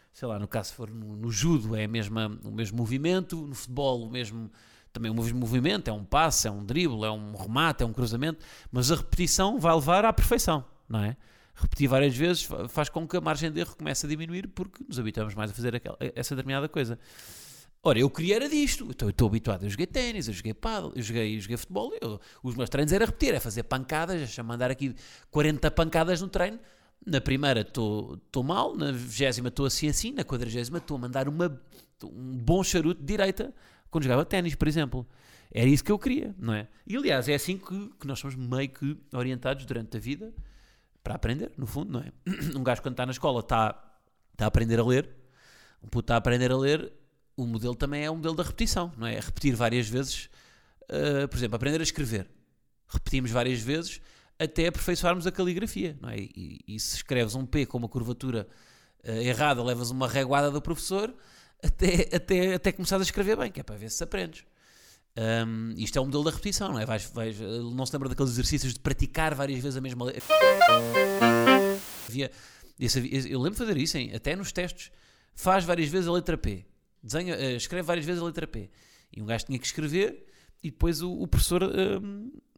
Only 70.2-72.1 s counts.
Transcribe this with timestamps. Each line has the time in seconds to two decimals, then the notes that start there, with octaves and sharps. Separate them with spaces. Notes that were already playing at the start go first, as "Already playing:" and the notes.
70.30 D#5
70.41 G3 C5
70.60 F5
70.68 A#2 D#5
70.94 G3 C5
71.20 A#2 A#3
71.47 G3 C4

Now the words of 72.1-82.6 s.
Havia, eu lembro de fazer isso, hein? até nos testes. Faz várias vezes a letra P, desenha, uh, escreve várias vezes a letra P. E um gajo tinha que escrever e depois o, o professor um,